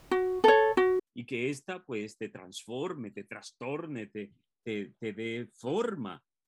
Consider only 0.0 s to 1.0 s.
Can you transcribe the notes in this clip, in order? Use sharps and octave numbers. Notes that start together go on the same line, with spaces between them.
F#4
A4 C#5
F#4